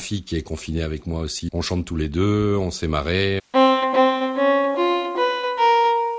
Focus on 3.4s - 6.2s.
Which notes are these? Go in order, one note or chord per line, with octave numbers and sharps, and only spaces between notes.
C4
C4
C#4
F4
B4
A#4